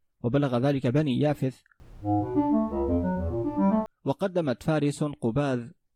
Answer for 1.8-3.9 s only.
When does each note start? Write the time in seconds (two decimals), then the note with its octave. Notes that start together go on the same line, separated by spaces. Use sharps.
2.02 G#2
2.21 B2
2.36 D4
2.53 A3
2.70 C#2
2.88 F2
3.03 F#3
3.17 E2
3.30 A#2
3.44 D4
3.58 G3
3.71 A3